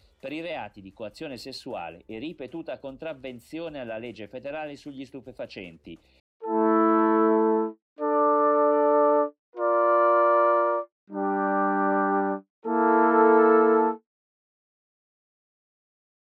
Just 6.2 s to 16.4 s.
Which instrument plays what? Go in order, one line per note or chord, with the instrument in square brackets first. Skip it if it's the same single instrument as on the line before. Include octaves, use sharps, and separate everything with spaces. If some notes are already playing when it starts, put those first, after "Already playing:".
[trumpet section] A3 E4 A4
D4 A4 D5
F4 A#4 D5
G3 D4 G4
A#3 E4 A4